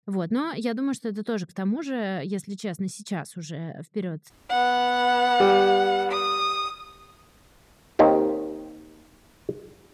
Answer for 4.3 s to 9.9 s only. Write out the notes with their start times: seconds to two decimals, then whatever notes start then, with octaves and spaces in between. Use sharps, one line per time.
4.50 B3 F#5
5.40 G3
6.12 D#6
7.99 D#2 D#3 C4 G4